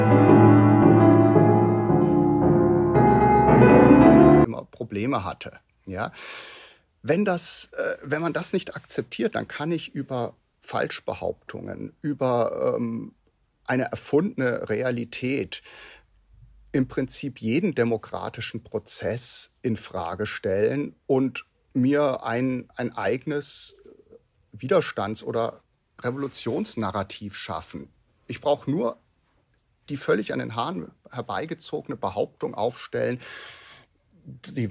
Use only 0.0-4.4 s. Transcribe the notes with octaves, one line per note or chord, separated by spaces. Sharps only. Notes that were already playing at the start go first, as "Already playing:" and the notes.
Already playing: A2 G#3 B4
D4
A2 G#3 D4
A2 F3 G#3 D4
E4
A2 F3 G#3 G#4
D2 D3 F3 G#3
D2 D3 F3 G#3
C2 B2 A3 G#4
G#4
C2 B2 A3 A4
B4
D4
C4
D4
D2 D3 A3 E4
F4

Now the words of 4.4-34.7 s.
immer Probleme hatte. Ja, wenn das, äh, wenn man das nicht akzeptiert, dann kann ich über Falschbehauptungen, über ähm, eine erfundene Realität, im Prinzip jeden demokratischen Prozess in Frage stellen und mir ein, ein eigenes Widerstands- oder Revolutionsnarrativ schaffen. Ich brauche nur die völlig an den Haaren herbeigezogene Behauptung aufstellen, die